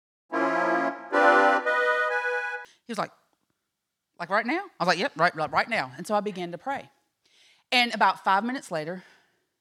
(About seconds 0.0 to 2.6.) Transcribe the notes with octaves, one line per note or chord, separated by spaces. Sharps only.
F3 A#3 C#4 E4 F4
C4 D4 F4 G4 B4 D5
B4 D#5
B4 G#5